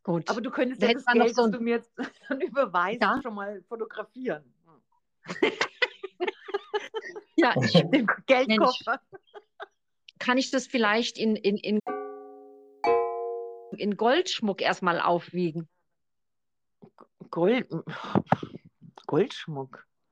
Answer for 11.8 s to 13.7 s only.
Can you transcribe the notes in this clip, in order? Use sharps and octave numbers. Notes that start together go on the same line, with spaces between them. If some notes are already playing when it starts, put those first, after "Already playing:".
C#4 G#4 C5 F#5
F#4 A#4 F5 G#5